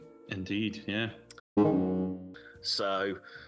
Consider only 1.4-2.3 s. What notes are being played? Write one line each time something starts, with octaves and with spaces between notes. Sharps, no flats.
G#2
D#3
F#2